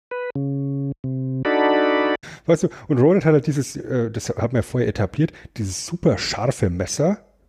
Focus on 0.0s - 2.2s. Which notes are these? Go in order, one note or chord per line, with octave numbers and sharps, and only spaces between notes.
B4
C#3
C3
D4 D#4 F#4 A4 D5 B5